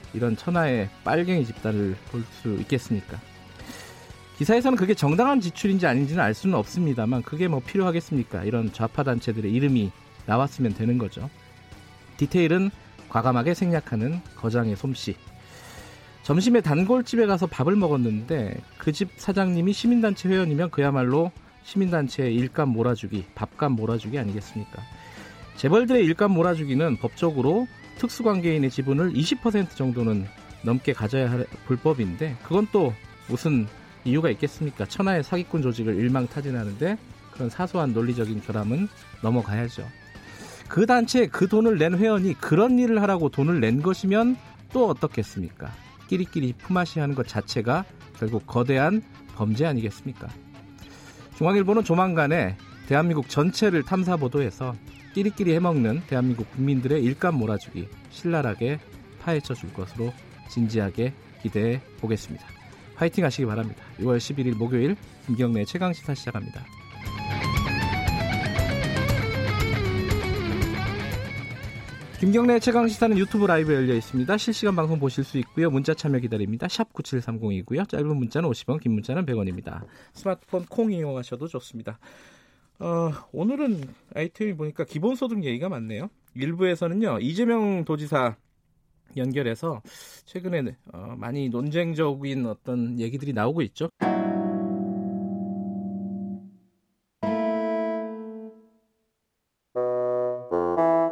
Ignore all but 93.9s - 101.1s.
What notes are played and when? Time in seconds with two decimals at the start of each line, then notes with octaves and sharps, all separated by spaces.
94.01 G2 A#2 F#3 D#4 E4 F#4
97.23 A3 A#3 E4
99.76 B2
100.51 F2
100.77 E3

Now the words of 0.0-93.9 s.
이런 천하의 빨갱이 집단을 볼 수 있겠습니까? 기사에서는 그게 정당한 지출인지 아닌지는 알 수는 없습니다만 그게 뭐 필요하겠습니까? 이런 좌파 단체들의 이름이 나왔으면 되는 거죠. 디테일은 과감하게 생략하는 거장의 솜씨. 점심에 단골집에 가서 밥을 먹었는데 그 집 사장님이 시민단체 회원이면 그야말로 시민단체의 일감 몰아주기, 밥감 몰아주기 아니겠습니까? 재벌들의 일감 몰아주기는 법적으로 특수관계인의 지분을 20% 정도는 넘게 가져야 할 불법인데 그건 또 무슨 이유가 있겠습니까? 천하의 사기꾼 조직을 일망타진하는데 그런 사소한 논리적인 결함은 넘어가야죠. 그 단체에 그 돈을 낸 회원이 그런 일을 하라고 돈을 낸 것이면 또 어떻겠습니까? 끼리끼리 품앗이 하는 것 자체가 결국 거대한 범죄 아니겠습니까? 중앙일보는 조만간에 대한민국 전체를 탐사 보도해서 끼리끼리 해먹는 대한민국 국민들의 일감 몰아주기 신랄하게 파헤쳐 줄 것으로 진지하게 기대해 보겠습니다. 화이팅 하시기 바랍니다. 6월 11일 목요일 김경래 최강시사 시작합니다. 김경래 최강 시사는 유튜브 라이브 열려 있습니다. 실시간 방송 보실 수 있고요. 문자 참여 기다립니다. 샵 9730이고요. 짧은 문자는 50원, 긴 문자는 100원입니다. 스마트폰 콩 이용하셔도 좋습니다. 어, 오늘은 아이템이 보니까 기본소득 얘기가 많네요. 일부에서는요. 이재명 도지사 연결해서 최근에 어, 많이 논쟁적인 어떤 얘기들이 나오고 있죠.